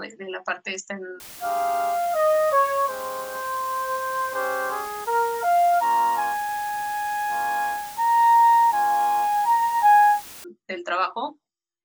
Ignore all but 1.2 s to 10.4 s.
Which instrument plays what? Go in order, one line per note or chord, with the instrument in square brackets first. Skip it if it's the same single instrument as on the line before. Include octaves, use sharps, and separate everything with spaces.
[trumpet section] G#3 D#4 G4 F5
D#5
C#5
G#3 C#4 G4 C5
G#3 C#4 G4 C5
G#4
A#4
F5
A#3 C#4 F4 A#5
G#5
A#3 C#4 F4
A#5
A#3 C#4 F4 G#5
A#5
G#5